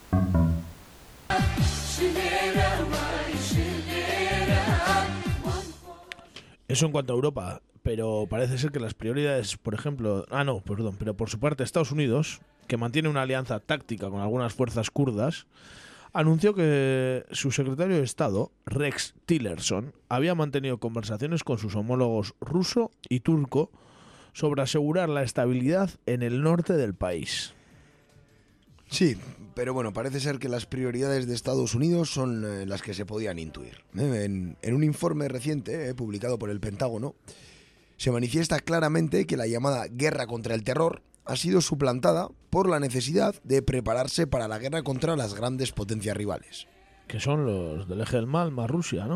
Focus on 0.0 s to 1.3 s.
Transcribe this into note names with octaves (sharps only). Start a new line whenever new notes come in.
F#2
E2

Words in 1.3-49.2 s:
Eso en cuanto a Europa, pero parece ser que las prioridades, por ejemplo, ah no, perdón, pero por su parte Estados Unidos, que mantiene una alianza táctica con algunas fuerzas kurdas, anunció que su secretario de Estado, Rex Tillerson, había mantenido conversaciones con sus homólogos ruso y turco sobre asegurar la estabilidad en el norte del país. Sí, pero bueno, parece ser que las prioridades de Estados Unidos son eh, las que se podían intuir. ¿eh? En, en un informe reciente eh, publicado por el Pentágono, se manifiesta claramente que la llamada guerra contra el terror ha sido suplantada por la necesidad de prepararse para la guerra contra las grandes potencias rivales. Que son los del eje del mal más Rusia, ¿no?